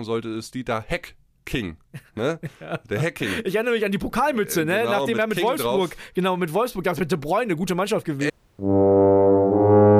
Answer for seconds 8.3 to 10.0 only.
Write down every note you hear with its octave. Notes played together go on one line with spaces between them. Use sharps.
G2
G#2